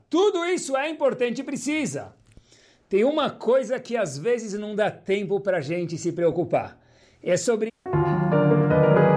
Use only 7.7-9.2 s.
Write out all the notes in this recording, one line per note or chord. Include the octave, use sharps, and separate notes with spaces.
F#4
D#2 F4
F#3
D3 A#4 D5
A#3
D#2 B4 D#5
A#4 D5
F#3
G#4 B4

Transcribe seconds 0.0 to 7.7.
tudo isso é importante e precisa. Tem uma coisa que às vezes não dá tempo para a gente se preocupar. É sobre